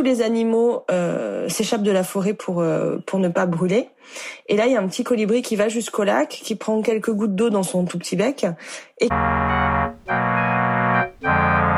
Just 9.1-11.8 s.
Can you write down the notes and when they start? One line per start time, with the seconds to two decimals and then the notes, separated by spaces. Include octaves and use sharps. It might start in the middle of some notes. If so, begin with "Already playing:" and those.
Already playing: D#2 C#3 F#3 A#3
9.49 F#5
10.08 B2 F#3 A#3 G5
10.36 G#5
10.94 G5
11.23 F2 D3 F3 G#3 G5